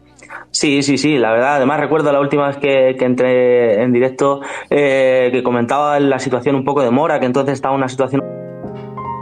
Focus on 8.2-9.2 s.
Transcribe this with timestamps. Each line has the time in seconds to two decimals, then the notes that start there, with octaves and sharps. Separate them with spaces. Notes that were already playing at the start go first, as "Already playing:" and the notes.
Already playing: C3 F3 A#3 G#4 C5 D#5
8.63 C3 G#3 C4
8.97 C6
9.05 A#5